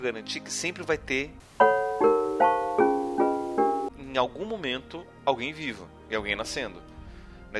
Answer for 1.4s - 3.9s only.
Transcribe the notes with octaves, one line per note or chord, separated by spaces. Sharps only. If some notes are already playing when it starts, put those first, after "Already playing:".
A4 C#5 F#5 B5
D#4 G4 A#4
C5 F5 A5 C#6
C#4 F4 G#4
C#4 F4 G#4 B4 D#5
D4 G4 A#4